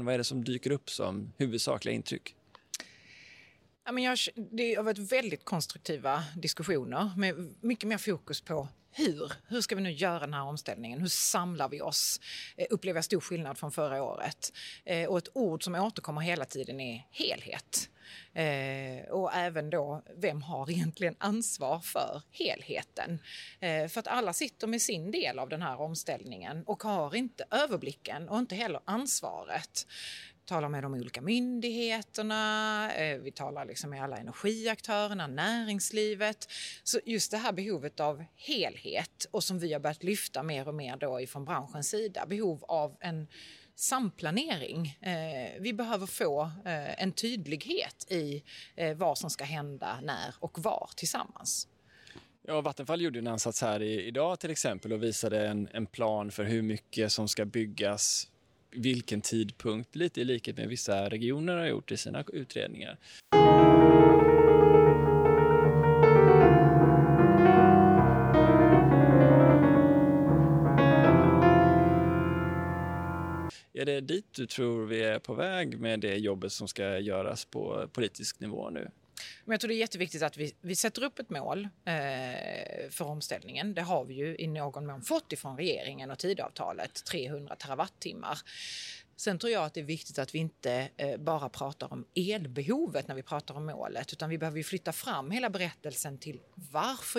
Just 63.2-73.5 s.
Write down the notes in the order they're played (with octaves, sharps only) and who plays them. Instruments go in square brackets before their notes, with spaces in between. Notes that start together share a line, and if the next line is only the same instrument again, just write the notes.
[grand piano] D#2 C#3 E3 G#4
D#4
E4
D#2 C#3 E3
A#4
G#4
A4
D#2 D#3 G#4
A4
A#4
A4
D#2 D#3 G#4
G#4
A4
D#2 D3 A#4
G#4
D#2 D3 A4
A#4
A#4
D#2 D3 A#4
A#4
D#2 D3 A4
G4
F#4
D2 C#3 E3 F4
D2 C#3 E3
G2 E3 F4
F4
F#4
G2 E3 F4
C2 A#2
C2 A#2 D#4
E4
F4
C#2 C#3 E3 F#4
C#4
D4
C#2 C#3 E3 C4
D4
D#4
E4
F#2 D4
D#3
C#4
C#4
F#2 D#3
D2 C#3 E3
D2 C#3 E3
C#4
D#4
F2 C3 E3 E4
E4
F4